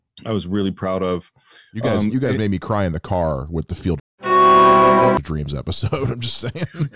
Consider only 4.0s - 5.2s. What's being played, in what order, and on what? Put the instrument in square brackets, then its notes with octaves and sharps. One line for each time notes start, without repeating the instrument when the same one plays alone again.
[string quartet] B2 G3 C4 E4 [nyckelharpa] F#4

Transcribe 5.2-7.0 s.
of Dreams episode. I'm just saying.